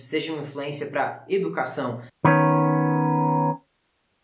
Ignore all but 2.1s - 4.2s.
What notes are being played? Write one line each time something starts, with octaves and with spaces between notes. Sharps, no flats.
D#3 B3 C#4